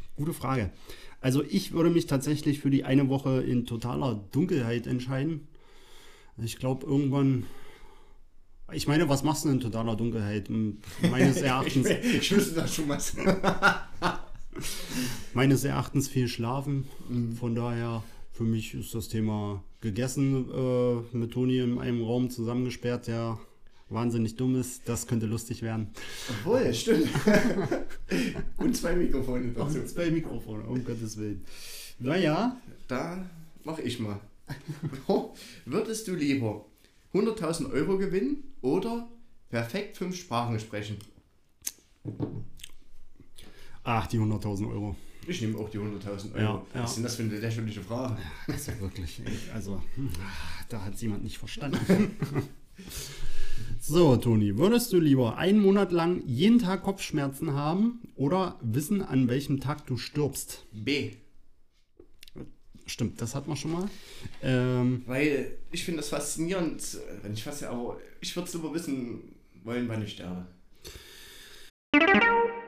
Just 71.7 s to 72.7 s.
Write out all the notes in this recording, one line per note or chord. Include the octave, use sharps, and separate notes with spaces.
D4
E4
G4
G#3
A#4